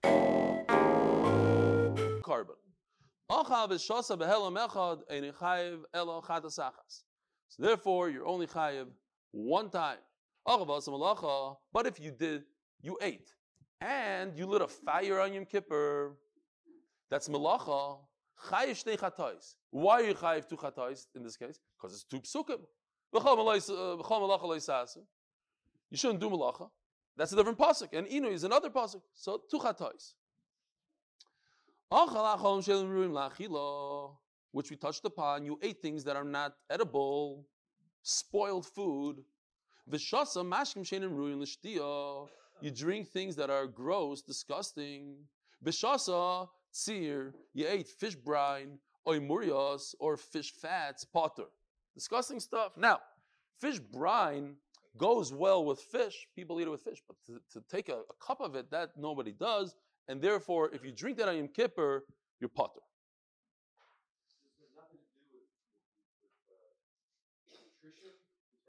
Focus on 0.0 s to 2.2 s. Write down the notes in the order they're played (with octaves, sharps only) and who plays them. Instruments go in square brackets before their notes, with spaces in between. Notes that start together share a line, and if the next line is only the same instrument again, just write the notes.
[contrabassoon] F1 [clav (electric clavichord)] D#2 [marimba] C#5 [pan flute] E5
[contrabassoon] A1 [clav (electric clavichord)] D#2 A#3 [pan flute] G#4
[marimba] G#2 [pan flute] A#4
[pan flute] A4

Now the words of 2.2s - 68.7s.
korban. So therefore, you're only chayiv one time. But if you did, you ate, and you lit a fire on Yom Kippur, that's malacha. Chayiv shtei chatais. Why are you chayiv two chatais in this case? Because it's two psukim. Uh, you shouldn't do malacha. That's a different pasuk. And inu is another pasuk. So two chatais. Which we touched upon. You ate things that are not edible, spoiled food. You drink things that are gross, disgusting. Vishasa tzir, you ate fish brine, oimurios, or fish fats, potter. Disgusting stuff. Now, fish brine goes well with fish. People eat it with fish, but to, to take a, a, cup of it, that nobody does. And therefore, if you drink that on Yom Kippur, you're potter. This has nothing to do with Trisha.